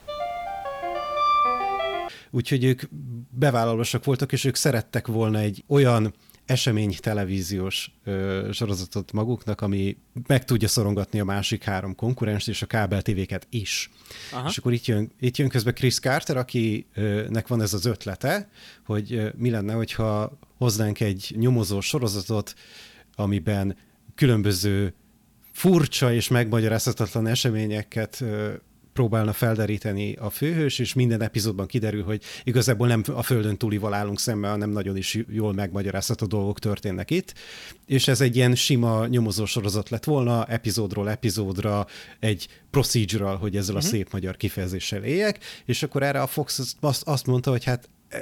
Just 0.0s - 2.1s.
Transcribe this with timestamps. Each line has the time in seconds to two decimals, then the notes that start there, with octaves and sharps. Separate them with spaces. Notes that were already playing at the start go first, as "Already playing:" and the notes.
0.08 D5
0.20 F5
0.47 G5
0.65 C#5
0.82 F4
0.95 D5
1.17 D6
1.45 B3
1.60 G4
1.80 E5
1.93 F4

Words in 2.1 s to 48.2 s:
úgyhogy ők bevállalósak voltak, és ők szerettek volna egy olyan esemény televíziós ö, sorozatot maguknak, ami meg tudja szorongatni a másik három konkurens és a kábel tévéket is. Aha. És akkor itt jön, itt jön közben Chris Carter, akinek van ez az ötlete, hogy ö, mi lenne, hogyha hoznánk egy nyomozó sorozatot, amiben különböző furcsa és megmagyarázhatatlan eseményeket próbálna felderíteni a főhős, és minden epizódban kiderül, hogy igazából nem a földön túlival állunk szemben, hanem nagyon is jól megmagyarázható dolgok történnek itt. És ez egy ilyen sima nyomozó sorozat lett volna, epizódról epizódra, egy procedural, hogy ezzel uh-huh. a mhm. szép magyar kifejezéssel éljek, és akkor erre a Fox azt mondta, hogy hát